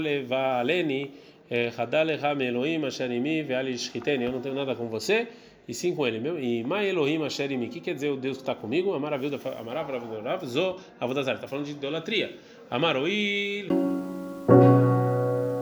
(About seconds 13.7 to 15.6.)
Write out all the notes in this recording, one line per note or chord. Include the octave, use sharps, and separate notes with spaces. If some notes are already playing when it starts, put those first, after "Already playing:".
Already playing: F#3 C#4 E4
B2 F#3 C#4 F#4